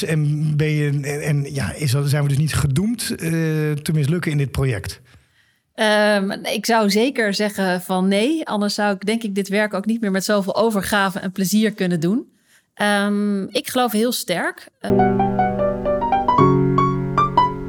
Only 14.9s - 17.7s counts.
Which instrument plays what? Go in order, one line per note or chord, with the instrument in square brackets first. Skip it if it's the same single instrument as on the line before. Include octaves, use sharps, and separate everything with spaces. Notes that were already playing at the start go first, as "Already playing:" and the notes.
Already playing: [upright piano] B2 G3
F#5
G5
F#5
D5
D5
A#5
G5
B5
C#3 F#3 C#6
C#6
D6
B5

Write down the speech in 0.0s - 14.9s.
En, ben je, en, ja, is dat, zijn we dus niet gedoemd uh, te mislukken in dit project? Um, ik zou zeker zeggen van nee. Anders zou ik denk ik dit werk ook niet meer met zoveel overgave en plezier kunnen doen. Um, ik geloof heel sterk